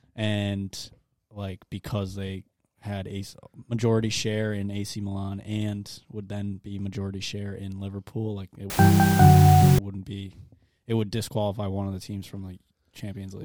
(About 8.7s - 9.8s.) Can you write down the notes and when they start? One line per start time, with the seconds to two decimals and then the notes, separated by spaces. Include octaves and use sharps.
8.79 G2 E3 G3 G5
9.00 G5
9.19 F#2 D3 F#3 F#5
9.61 C#3 F#3